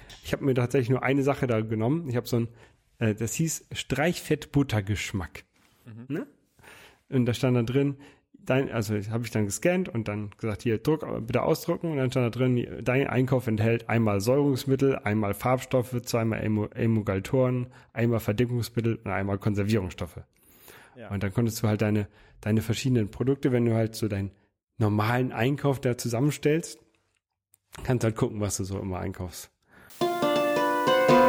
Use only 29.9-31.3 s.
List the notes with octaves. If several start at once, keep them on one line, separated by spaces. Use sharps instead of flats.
F4
D4
A5
B4
C5 F#5
B3 F4 B4 C5